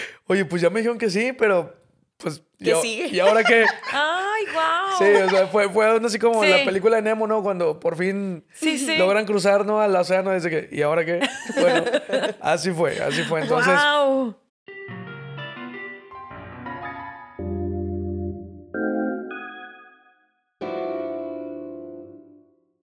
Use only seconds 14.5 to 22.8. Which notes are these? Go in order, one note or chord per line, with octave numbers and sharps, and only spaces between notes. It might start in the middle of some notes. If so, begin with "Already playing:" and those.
G4
A#2 F#3
C#2 A#4
E4 D5
B3 F4
G4
G5 C6
A#1 F#2
B2
F#1 C#4 F4 B5 A#6
F5 G#5 D#6 G#6 A6 C#7
A5 B5
F2 G3 D4 F4
A3 C4 D#4 F#4 F5 G5
F#5 D#6 G#6
G2 F3 D4 E4 F#4